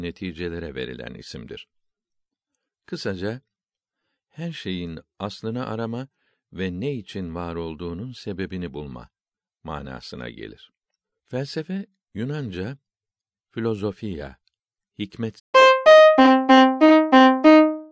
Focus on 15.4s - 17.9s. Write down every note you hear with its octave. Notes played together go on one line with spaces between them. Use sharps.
C5
D#5
C4
C4
D#4
C4
D#4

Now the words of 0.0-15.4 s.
neticelere verilen isimdir. Kısaca her şeyin aslını arama ve ne için var olduğunun sebebini bulma manasına gelir. Felsefe Yunanca filozofiya, hikmet